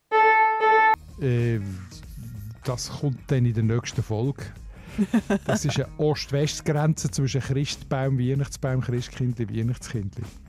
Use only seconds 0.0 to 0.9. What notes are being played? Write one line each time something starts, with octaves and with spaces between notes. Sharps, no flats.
A4
A4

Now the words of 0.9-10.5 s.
Äh, das kommt dann in der nächsten Folge. Das ist eine Ost-West-Grenze zwischen Christbaum, Weihnachtsbaum, Christkindli, Weihnachtskindli.